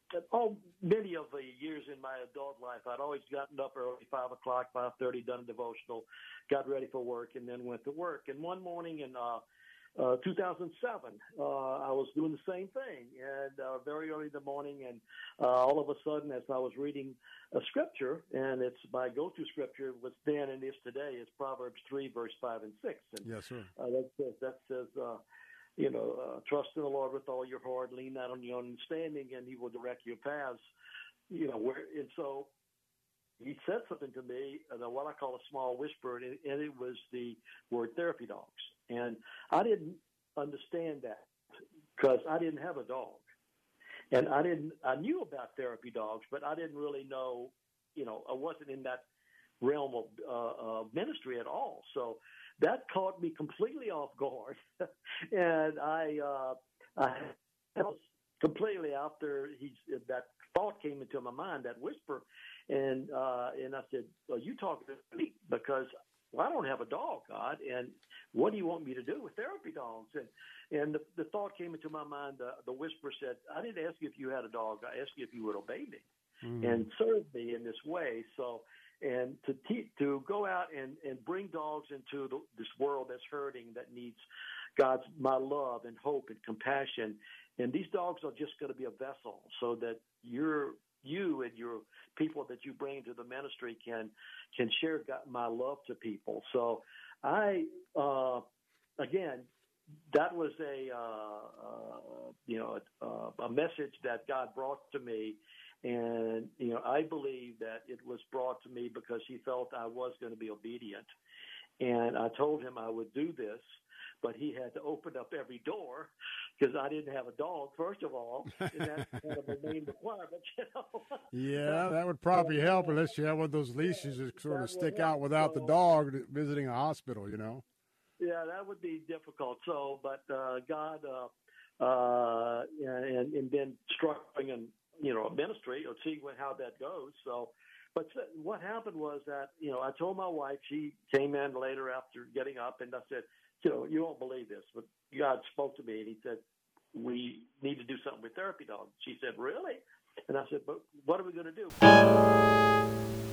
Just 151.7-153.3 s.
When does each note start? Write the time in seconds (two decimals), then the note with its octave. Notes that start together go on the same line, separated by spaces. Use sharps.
151.82 A2 G3 G#3 G#5
152.15 G#4